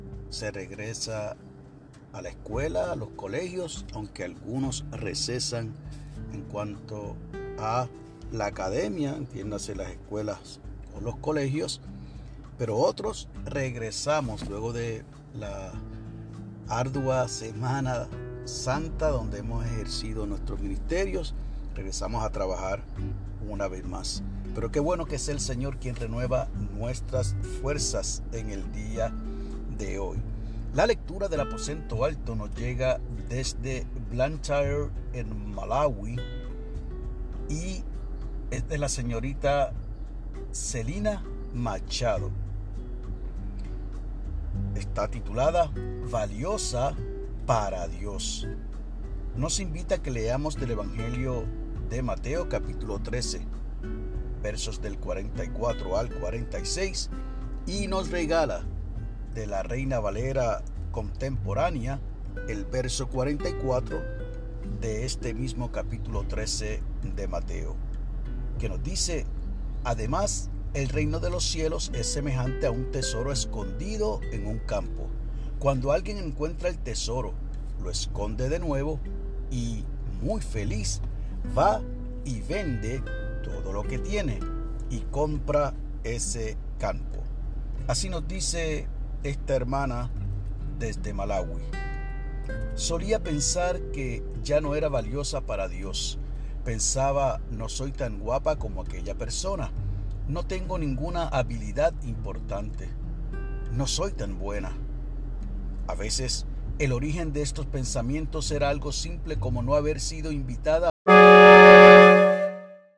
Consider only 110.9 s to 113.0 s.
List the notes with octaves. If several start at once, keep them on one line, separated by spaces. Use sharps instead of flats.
F#3 G#4 D5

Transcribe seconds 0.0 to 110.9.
se regresa a la escuela, a los colegios, aunque algunos recesan en cuanto a la academia, entiéndase las escuelas o los colegios, pero otros regresamos luego de la ardua semana santa donde hemos ejercido nuestros ministerios, regresamos a trabajar una vez más. Pero qué bueno que es el Señor quien renueva nuestras fuerzas en el día de hoy. La lectura del aposento alto nos llega desde Blantyre en Malawi y es de la señorita Celina Machado. Está titulada Valiosa para Dios. Nos invita a que leamos del Evangelio de Mateo capítulo 13, versos del 44 al 46 y nos regala de la Reina Valera contemporánea, el verso 44 de este mismo capítulo 13 de Mateo, que nos dice, además, el reino de los cielos es semejante a un tesoro escondido en un campo. Cuando alguien encuentra el tesoro, lo esconde de nuevo y, muy feliz, va y vende todo lo que tiene y compra ese campo. Así nos dice esta hermana desde Malawi. Solía pensar que ya no era valiosa para Dios. Pensaba, no soy tan guapa como aquella persona. No tengo ninguna habilidad importante. No soy tan buena. A veces el origen de estos pensamientos era algo simple como no haber sido invitada